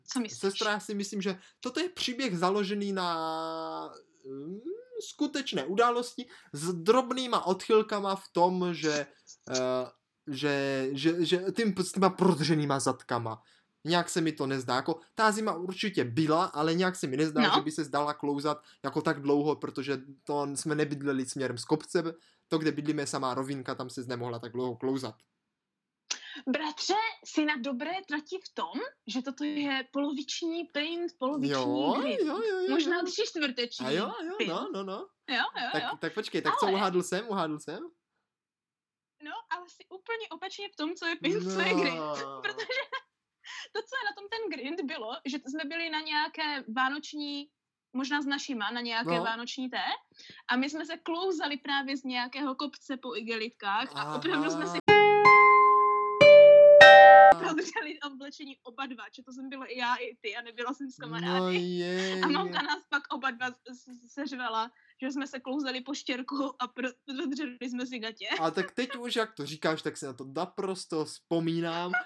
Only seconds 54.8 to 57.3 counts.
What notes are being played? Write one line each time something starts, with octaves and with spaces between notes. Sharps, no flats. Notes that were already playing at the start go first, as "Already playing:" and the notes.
G#4
C6
D5
E5 G5 A#6 E7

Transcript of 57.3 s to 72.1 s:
prodrželi oblečení oba dva, že to jsem byla i já, i ty a nebyla jsem s kamarády. No je, A je. mamka nás pak oba dva seřvala, že jsme se klouzali po štěrku a pro- prodrželi jsme si gatě. A tak teď už, jak to říkáš, tak si na to naprosto vzpomínám.